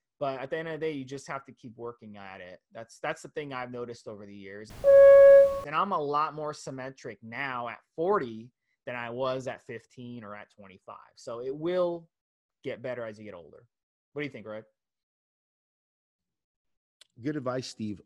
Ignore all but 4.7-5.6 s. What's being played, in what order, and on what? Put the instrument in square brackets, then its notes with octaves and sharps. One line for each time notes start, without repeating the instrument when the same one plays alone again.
[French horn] C#5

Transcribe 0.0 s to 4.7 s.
But at the end of the day, you just have to keep working at it. That's that's the thing I've noticed over the years.